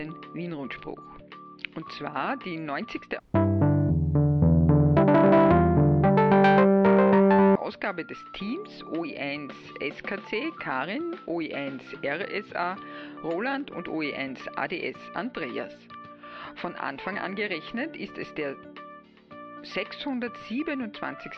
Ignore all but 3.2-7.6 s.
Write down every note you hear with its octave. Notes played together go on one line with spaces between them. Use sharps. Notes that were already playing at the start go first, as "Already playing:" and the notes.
G2 E4
D3 D4
E2
D3
E2
D3
G3 E4
D4
E4
G3
E4
E2 F4
D3
G3 G4
A4
G3 G5
G5
G3 C5
G3 A#4
C5
G3 A#5
A5
G3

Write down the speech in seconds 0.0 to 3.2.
den Wien-Rundspruch. Und zwar die 90.